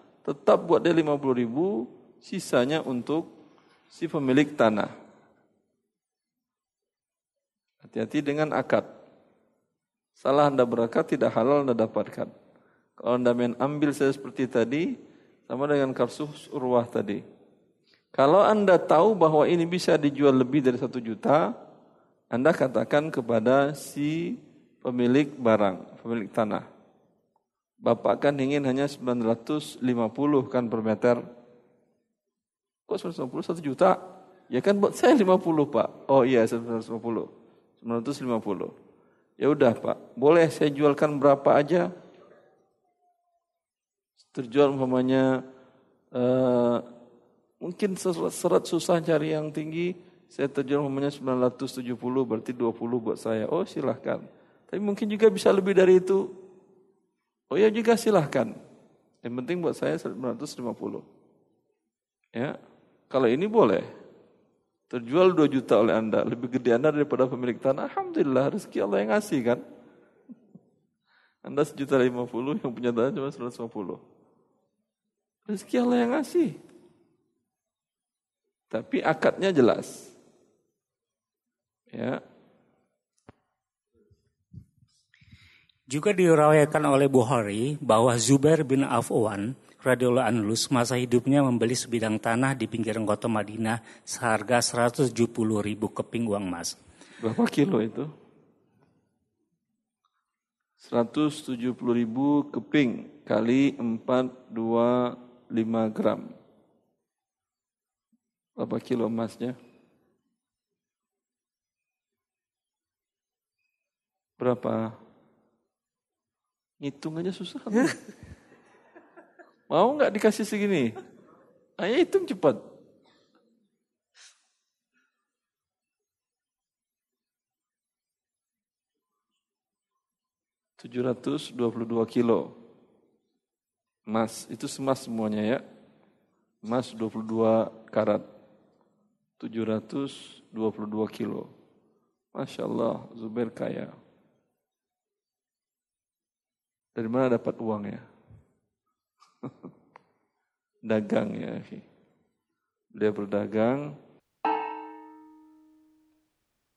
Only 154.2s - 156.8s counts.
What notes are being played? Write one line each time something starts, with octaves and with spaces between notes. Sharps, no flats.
D#4 A4 G#5 A5 B5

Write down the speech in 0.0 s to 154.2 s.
tetap buat dia 50 ribu, sisanya untuk si pemilik tanah. Hati-hati dengan akad. Salah Anda berakad, tidak halal Anda dapatkan. Kalau Anda main ambil saya seperti tadi, sama dengan karsus urwah tadi. Kalau Anda tahu bahwa ini bisa dijual lebih dari satu juta, Anda katakan kepada si pemilik barang, pemilik tanah. Bapak kan ingin hanya 950 kan per meter. Kok 950 satu juta? Ya kan buat saya 50 pak. Oh iya 950. 950. Ya udah Pak, boleh saya jualkan berapa aja? Terjual umpamanya uh, mungkin serat susah cari yang tinggi, saya terjual umpamanya 970 berarti 20 buat saya. Oh silahkan. Tapi mungkin juga bisa lebih dari itu. Oh ya juga silahkan. Yang penting buat saya 950. Ya, kalau ini boleh. Terjual 2 juta oleh Anda, lebih gede Anda daripada pemilik tanah. Alhamdulillah, rezeki Allah yang ngasih kan. Anda sejuta lima puluh, yang punya tanah cuma seratus lima puluh. Rezeki Allah yang ngasih. Tapi akadnya jelas. Ya. Juga dirawayakan oleh Bukhari bahwa Zubair bin Afwan radhiyallahu anhu masa hidupnya membeli sebidang tanah di pinggir kota Madinah seharga 170 ribu keping uang emas. Berapa kilo itu? 170 ribu keping kali 425 gram. Berapa kilo emasnya? Berapa? Ngitung aja susah. Mau nggak dikasih segini? Ayo hitung cepat. Tujuh ratus dua puluh dua kilo emas itu emas semuanya ya. Emas 22 karat 722 kilo. Masya Allah Zubair kaya. Dari mana dapat uangnya dagang ya. Dia berdagang